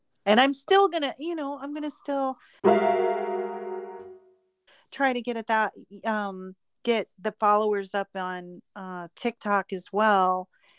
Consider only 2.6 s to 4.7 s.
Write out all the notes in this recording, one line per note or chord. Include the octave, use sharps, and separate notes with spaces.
G3 G#3 F#4 A#4 E5 F5